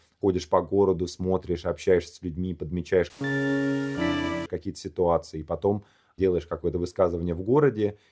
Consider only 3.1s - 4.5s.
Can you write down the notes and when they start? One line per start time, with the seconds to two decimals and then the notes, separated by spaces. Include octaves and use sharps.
3.21 C#3 C#4 A#4 A6
3.97 F2 D4 E4 D5 B6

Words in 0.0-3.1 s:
ходишь по городу, смотришь, общаешься с людьми, подмечаешь